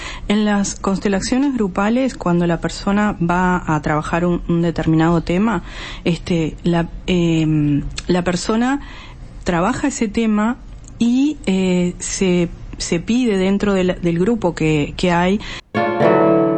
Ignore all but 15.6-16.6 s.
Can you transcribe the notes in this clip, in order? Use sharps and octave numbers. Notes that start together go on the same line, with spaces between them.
D4 F4 C5 C#5
D3 E3 F#3